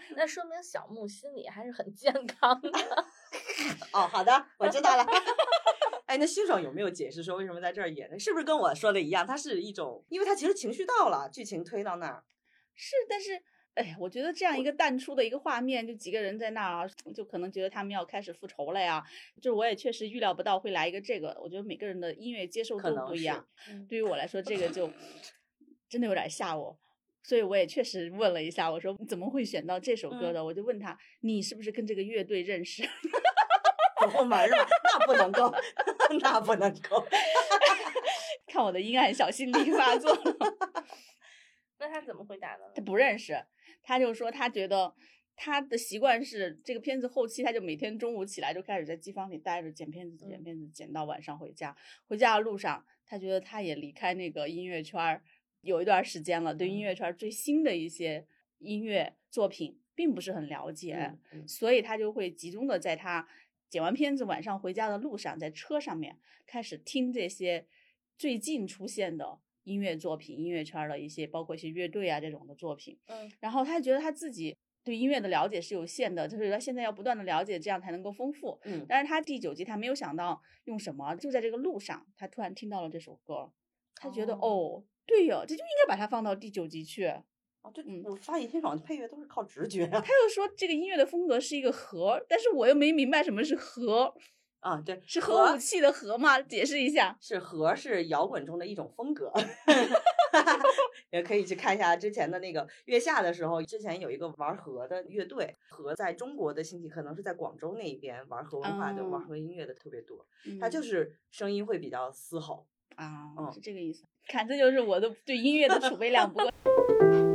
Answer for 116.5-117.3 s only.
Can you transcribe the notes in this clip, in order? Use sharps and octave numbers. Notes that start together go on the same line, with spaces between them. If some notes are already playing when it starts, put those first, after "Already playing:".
C5
B4
A4
E3 G4